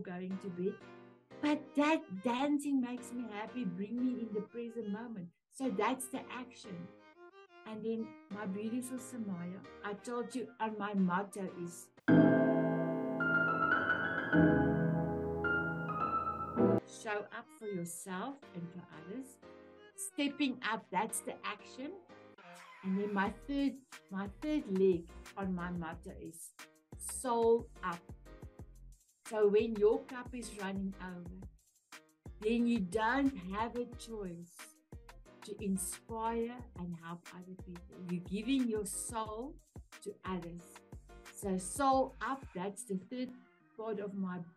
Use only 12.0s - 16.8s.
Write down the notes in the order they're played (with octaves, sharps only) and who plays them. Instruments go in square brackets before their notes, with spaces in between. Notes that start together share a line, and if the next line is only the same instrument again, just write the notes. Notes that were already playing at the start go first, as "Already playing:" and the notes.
[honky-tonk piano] C3 E3 A3 D4 G6
F6
F6
E6
F6
F#6
G6
F#6
G#6
G6
E2 C#3 E3 G#3 F#6
F6
D#6
E6
A#2 G3 B3 E4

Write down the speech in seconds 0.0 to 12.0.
going to bed. But that dancing makes me happy, bring me in the present moment. So that's the action. And then my beautiful Samia, I told you, and my motto is